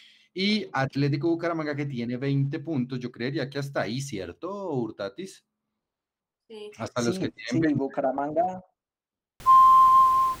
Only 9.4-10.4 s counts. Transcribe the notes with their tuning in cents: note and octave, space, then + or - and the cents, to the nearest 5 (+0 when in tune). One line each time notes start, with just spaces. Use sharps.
C6 +5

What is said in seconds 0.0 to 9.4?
Y Atlético Bucaramanga que tiene 20 puntos, yo creería que hasta ahí, ¿cierto, Hurtatis? Sí. Hasta los que tienen sí, Bucaramanga.